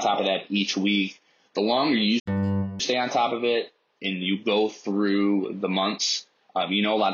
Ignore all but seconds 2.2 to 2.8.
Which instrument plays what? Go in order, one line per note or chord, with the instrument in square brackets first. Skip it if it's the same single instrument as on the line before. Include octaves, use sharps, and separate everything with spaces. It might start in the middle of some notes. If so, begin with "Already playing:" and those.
[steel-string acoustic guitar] G2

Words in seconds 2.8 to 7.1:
stay on top of it and you go through the months, um, you know, a lot